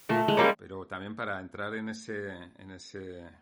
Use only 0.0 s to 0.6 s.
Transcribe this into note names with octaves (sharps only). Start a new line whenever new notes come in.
A#2 A3
G#3
G3 A#3 C#4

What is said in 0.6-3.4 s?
Pero también para entrar en ese, en ese,